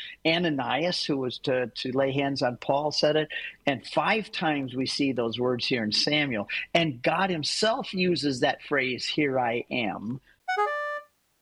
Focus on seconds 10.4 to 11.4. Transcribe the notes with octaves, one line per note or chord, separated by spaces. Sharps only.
F#5
G#4
D5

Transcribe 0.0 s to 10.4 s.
Ananias, who was to, to lay hands on Paul, said it, and five times we see those words here in Samuel. And God Himself uses that phrase, Here I am,